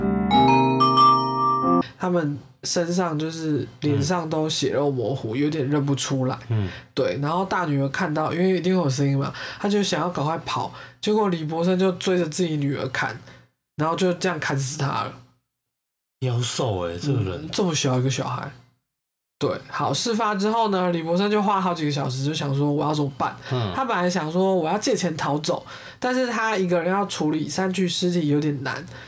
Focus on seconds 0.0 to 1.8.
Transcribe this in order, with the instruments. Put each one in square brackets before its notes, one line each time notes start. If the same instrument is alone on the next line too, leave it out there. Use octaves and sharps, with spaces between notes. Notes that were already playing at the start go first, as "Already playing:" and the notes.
Already playing: [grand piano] D2 C3 G3
[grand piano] C3 D#3 A#3 [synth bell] G#5
[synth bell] A#5
D6
D6
[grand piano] F3 C4